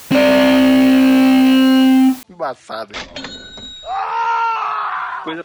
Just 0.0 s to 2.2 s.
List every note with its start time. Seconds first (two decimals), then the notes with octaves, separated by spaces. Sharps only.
0.12 C4 D5